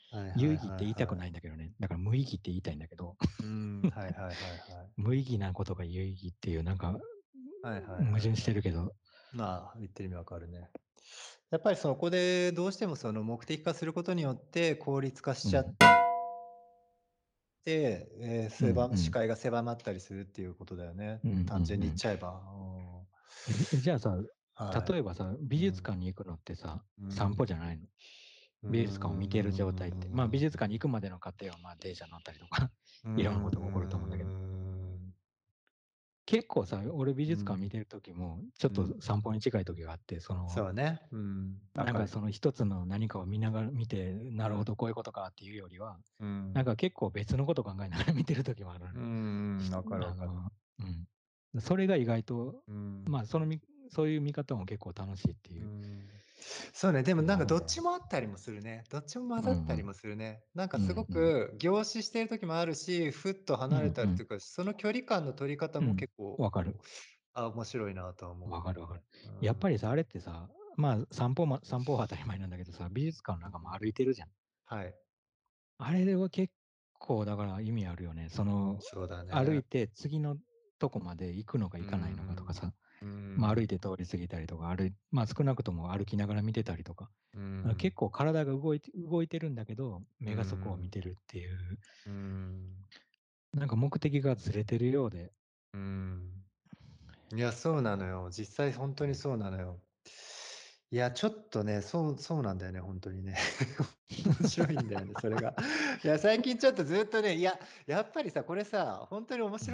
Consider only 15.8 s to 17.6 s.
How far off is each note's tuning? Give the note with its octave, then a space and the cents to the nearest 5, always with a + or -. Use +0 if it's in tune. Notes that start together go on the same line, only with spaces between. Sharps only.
B4 -5 F5 +0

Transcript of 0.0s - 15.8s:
有意義って言いたく。ないんだけどね。だから無意義って言いたいんだけど。うん、はいはいはいはい。無意義なことが有意義っていうなんか、矛盾しはい。てるけど。まあ、言ってる意味分かるね。やっぱりそこでどうしてもその目的化することによって効率化しちゃっうん。